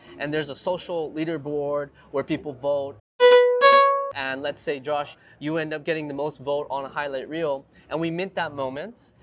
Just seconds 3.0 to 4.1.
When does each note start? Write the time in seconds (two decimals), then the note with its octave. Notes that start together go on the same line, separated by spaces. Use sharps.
3.20 B4
3.62 C#5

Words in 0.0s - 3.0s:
And there's a social leaderboard where people vote.